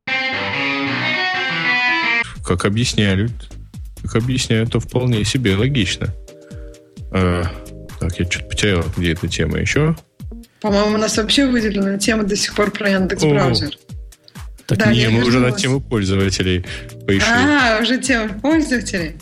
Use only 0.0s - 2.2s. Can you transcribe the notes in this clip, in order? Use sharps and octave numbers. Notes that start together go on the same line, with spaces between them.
C4
G2
C#3
B1
D#4
F#4
C4
E3
B3
E4
A#3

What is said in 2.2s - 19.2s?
как объясняют, как объясняют, то вполне себе логично. Так, я что-то потерял, где эта тема еще. По-моему, у нас вообще выделена тема до сих пор про Яндекс браузер. Так да, не, мы уже на тему пользователей пошли. А, уже тема пользователей?